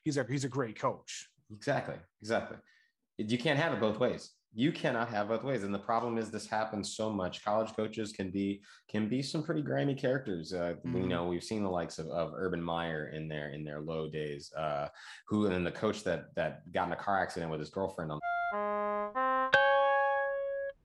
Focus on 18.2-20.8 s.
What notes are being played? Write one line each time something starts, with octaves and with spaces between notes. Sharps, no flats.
F5
G#3
C4
C#5 G#5 G6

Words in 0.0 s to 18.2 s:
He's a he's a great coach. Exactly. Exactly. You can't have it both ways. You cannot have both ways and the problem is this happens so much. College coaches can be can be some pretty grimy characters. Uh, mm. you know we've seen the likes of, of urban meyer in their in their low days uh, who and the coach that that got in a car accident with his girlfriend on